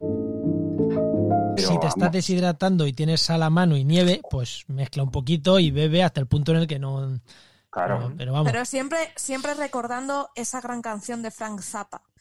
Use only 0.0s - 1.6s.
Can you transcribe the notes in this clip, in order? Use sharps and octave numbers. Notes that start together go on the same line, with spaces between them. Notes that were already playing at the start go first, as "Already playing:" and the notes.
Already playing: G2 E3 A4 D#5
A1
G2 E3
A1 A4
D#5
G#2 F3
F5